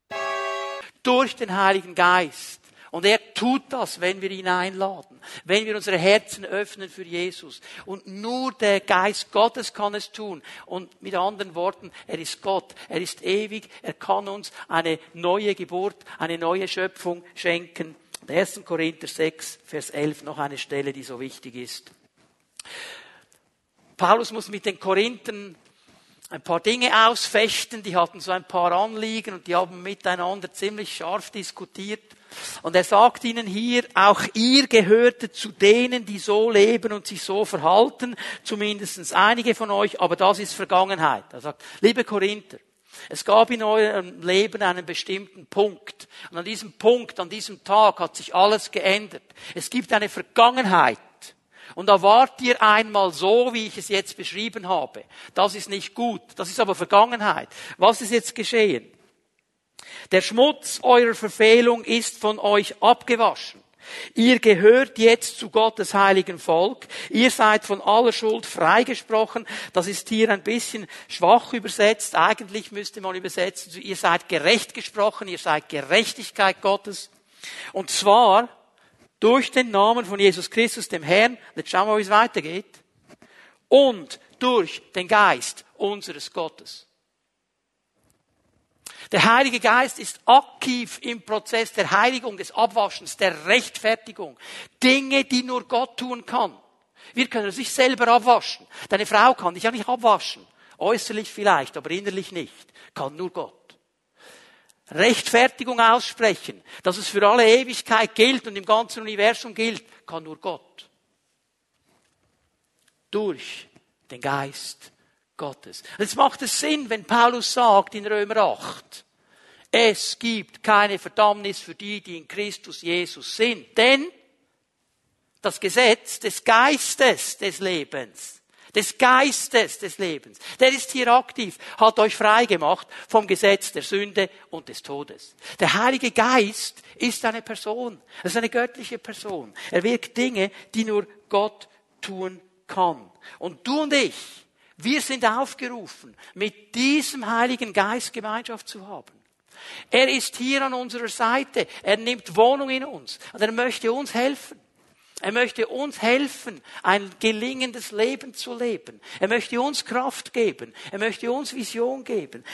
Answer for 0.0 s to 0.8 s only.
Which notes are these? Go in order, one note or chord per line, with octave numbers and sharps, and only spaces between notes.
G4 C#5 E5 G#5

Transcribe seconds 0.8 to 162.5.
durch den Heiligen Geist. Und er tut das, wenn wir ihn einladen, wenn wir unsere Herzen öffnen für Jesus. Und nur der Geist Gottes kann es tun. Und mit anderen Worten, er ist Gott, er ist ewig, er kann uns eine neue Geburt, eine neue Schöpfung schenken. 1. Korinther 6, Vers 11, noch eine Stelle, die so wichtig ist. Paulus muss mit den Korinthern ein paar Dinge ausfechten, die hatten so ein paar Anliegen und die haben miteinander ziemlich scharf diskutiert. Und er sagt ihnen hier, auch ihr gehörte zu denen, die so leben und sich so verhalten, zumindest einige von euch, aber das ist Vergangenheit. Er sagt, liebe Korinther, es gab in eurem Leben einen bestimmten Punkt. Und an diesem Punkt, an diesem Tag hat sich alles geändert. Es gibt eine Vergangenheit. Und da wart ihr einmal so, wie ich es jetzt beschrieben habe. Das ist nicht gut. Das ist aber Vergangenheit. Was ist jetzt geschehen? Der Schmutz eurer Verfehlung ist von euch abgewaschen. Ihr gehört jetzt zu Gottes heiligen Volk. Ihr seid von aller Schuld freigesprochen. Das ist hier ein bisschen schwach übersetzt. Eigentlich müsste man übersetzen, ihr seid gerecht gesprochen. Ihr seid Gerechtigkeit Gottes. Und zwar durch den Namen von Jesus Christus, dem Herrn, jetzt schauen wir, wie es weitergeht, und durch den Geist unseres Gottes. Der Heilige Geist ist aktiv im Prozess der Heiligung, des Abwaschens, der Rechtfertigung. Dinge, die nur Gott tun kann. Wir können sich selber abwaschen. Deine Frau kann dich ja nicht abwaschen. Äußerlich vielleicht, aber innerlich nicht. Kann nur Gott. Rechtfertigung aussprechen, dass es für alle Ewigkeit gilt und im ganzen Universum gilt, kann nur Gott. Durch den Geist Gottes. Jetzt macht es Sinn, wenn Paulus sagt in Römer 8, Es gibt keine Verdammnis für die, die in Christus Jesus sind. Denn das Gesetz des Geistes des Lebens, des Geistes des Lebens, der ist hier aktiv, hat euch frei gemacht vom Gesetz der Sünde und des Todes. Der Heilige Geist ist eine Person, er ist eine göttliche Person. Er wirkt Dinge, die nur Gott tun kann. Und du und ich, wir sind aufgerufen, mit diesem Heiligen Geist Gemeinschaft zu haben. Er ist hier an unserer Seite. Er nimmt Wohnung in uns. Und er möchte uns helfen. Er möchte uns helfen, ein gelingendes Leben zu leben. Er möchte uns Kraft geben. Er möchte uns Vision geben.